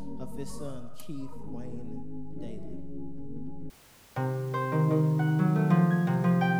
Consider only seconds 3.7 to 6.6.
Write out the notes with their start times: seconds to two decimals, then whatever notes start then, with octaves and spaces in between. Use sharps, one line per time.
4.16 C3
4.54 C5
4.72 D#3
4.91 D#3
5.19 F#5
5.39 F#3
5.56 A3
5.70 F3
5.90 G#6
6.07 C3
6.24 F3
6.41 G5